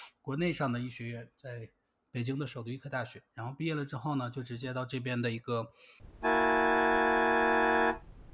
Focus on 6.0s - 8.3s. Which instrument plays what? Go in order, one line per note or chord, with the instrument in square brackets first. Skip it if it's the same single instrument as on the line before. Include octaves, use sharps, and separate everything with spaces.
[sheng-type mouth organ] A#3 E4 F#4 G#5 A5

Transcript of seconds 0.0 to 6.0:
国内上的医学院，在北京的首都医科大学，然后毕业了之后呢，就直接到这边的一个